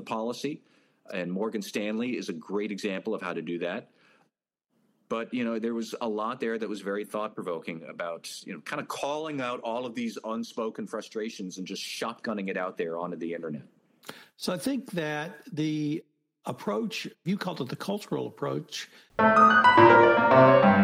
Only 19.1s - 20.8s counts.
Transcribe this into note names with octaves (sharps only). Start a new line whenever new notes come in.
A3
D#6
F#6
B5
A#2
A#4
D5
A#3
C3
C#5
G2